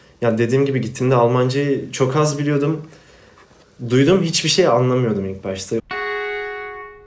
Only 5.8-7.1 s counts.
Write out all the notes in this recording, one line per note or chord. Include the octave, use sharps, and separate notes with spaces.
F#4 G#4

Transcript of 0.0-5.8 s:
ya dediğim gibi gittiğimde Almancayı çok az biliyordum. Duyduğum hiçbir şey anlamıyordum ilk başta.